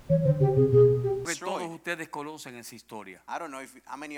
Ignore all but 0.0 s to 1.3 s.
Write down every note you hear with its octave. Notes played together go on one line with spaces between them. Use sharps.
E3 C#5
D3 C5
C#3 G4
C3 G#4
B2 G#4
G4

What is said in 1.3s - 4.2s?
que todos destroyed." ustedes conocen esa historia, I don't know if how many